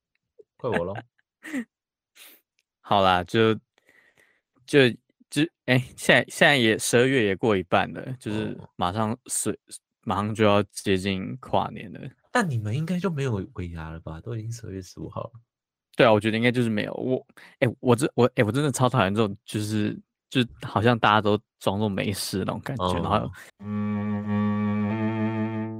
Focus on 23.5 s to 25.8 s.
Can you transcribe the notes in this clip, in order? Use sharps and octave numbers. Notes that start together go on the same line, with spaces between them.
G#2
G#2
A2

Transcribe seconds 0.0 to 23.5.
怪我喽。好啦，就就就哎、欸，现在现在也十二月也过一半了，就是马上是、哦、马上就要接近跨年了。但你们应该就没有尾牙了吧？都已经十二月十五号了。对啊，我觉得应该就是没有。我，哎、欸，我这我，哎、欸，我真的超讨厌这种，就是就好像大家都装作没事那种感觉，嗯、然后，